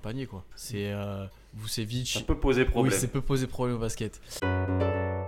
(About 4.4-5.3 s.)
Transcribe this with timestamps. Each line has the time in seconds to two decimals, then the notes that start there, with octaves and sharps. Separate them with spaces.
4.42 F#2 B4
4.68 F#2
4.80 A4 D5
4.94 F#2